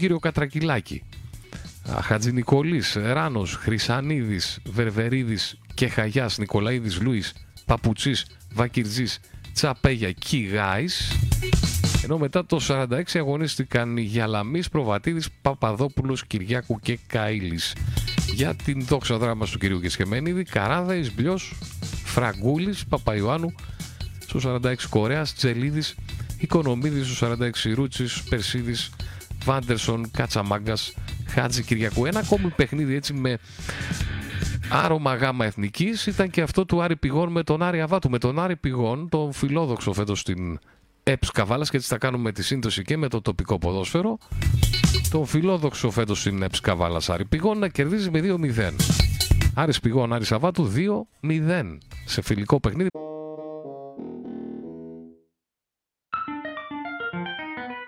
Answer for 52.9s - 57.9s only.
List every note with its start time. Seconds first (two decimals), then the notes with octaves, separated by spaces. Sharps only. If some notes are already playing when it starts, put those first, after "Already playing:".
52.95 D#3
53.37 D#3
53.64 C#3
53.96 E1
54.22 D#1
54.62 E2
56.14 E6
56.28 D4
56.45 D#5
56.57 D6
56.71 D4
56.85 F5
57.00 A#4
57.13 F3
57.26 G5
57.39 D#4
57.57 B3
57.70 B4